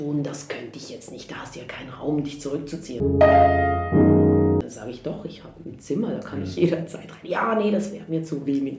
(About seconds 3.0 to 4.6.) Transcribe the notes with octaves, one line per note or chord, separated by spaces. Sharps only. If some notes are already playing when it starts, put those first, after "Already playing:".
Already playing: F2 C#3 G#3
D#5
F5
F#2 D#3 G#3 B3 D#4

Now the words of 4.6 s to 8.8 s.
Dann sage ich doch, ich habe ein Zimmer, da kann ich mhm. jederzeit rein. Ja, nee, das wäre mir zu wenig.